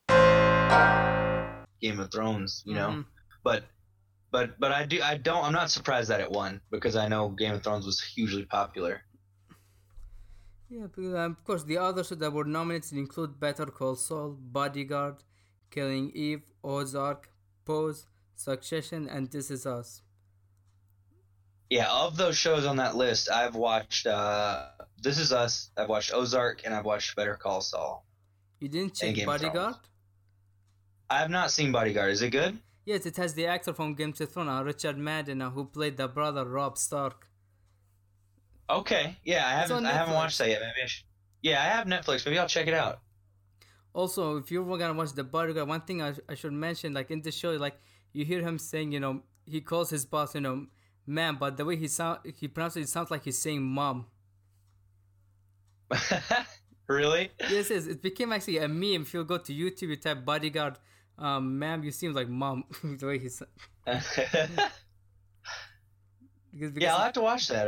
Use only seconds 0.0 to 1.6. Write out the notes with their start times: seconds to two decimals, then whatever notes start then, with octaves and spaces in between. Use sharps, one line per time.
0.09 A1 C5 C6
0.70 G4 A#4 F#5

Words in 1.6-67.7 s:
Game of Thrones, you know. Mm-hmm. But but but I do I don't I'm not surprised that it won because I know Game of Thrones was hugely popular. Yeah, because, um, of course the others that were nominated include Better Call Saul, Bodyguard, Killing Eve, Ozark, Pose, Succession, and This Is Us. Yeah, of those shows on that list, I've watched uh, This Is Us, I've watched Ozark, and I've watched Better Call Saul. You didn't check Bodyguard? I have not seen Bodyguard. Is it good? Yes, it has the actor from Game of Thrones, uh, Richard Madden, uh, who played the brother Rob Stark. Okay, yeah, I haven't I haven't watched that yet. Maybe I should. Yeah, I have Netflix. Maybe I'll check it out. Also, if you're gonna watch the Bodyguard, one thing I, I should mention, like in the show, like you hear him saying, you know, he calls his boss, you know, man, but the way he sound, he pronounces it, it sounds like he's saying mom. really? Yes, yes. It became actually a meme. If you go to YouTube, you type bodyguard, um, ma'am, you seem like mom. the way he's. Because, because yeah, I'll have to watch that.